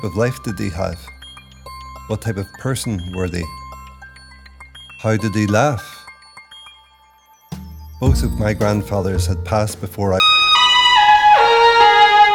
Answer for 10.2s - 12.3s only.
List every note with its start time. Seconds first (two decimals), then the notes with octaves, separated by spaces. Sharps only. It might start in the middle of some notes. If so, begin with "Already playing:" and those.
Already playing: D#6
10.55 B5
10.97 G#5
11.38 A#4
11.80 G#4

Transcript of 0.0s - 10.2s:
of life did they have? What type of person were they? How did they laugh? Both of my grandfathers had passed before I